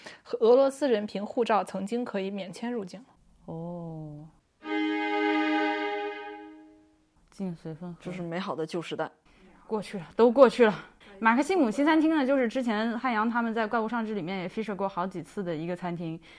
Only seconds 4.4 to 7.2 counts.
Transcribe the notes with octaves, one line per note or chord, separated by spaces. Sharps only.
D#4 G#4